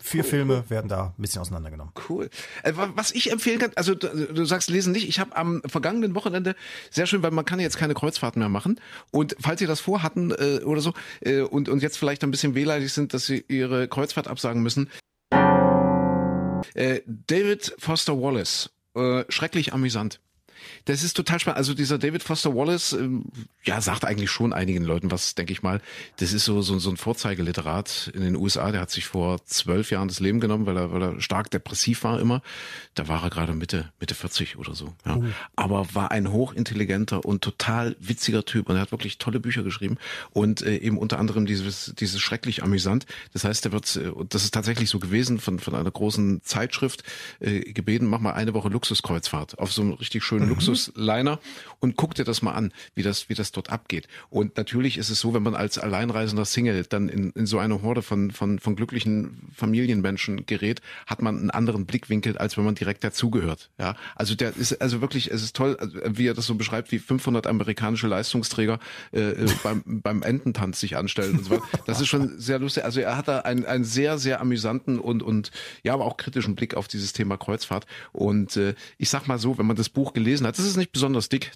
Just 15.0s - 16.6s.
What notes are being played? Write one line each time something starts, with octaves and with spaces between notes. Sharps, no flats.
F2 C#3 F#3 D4 C5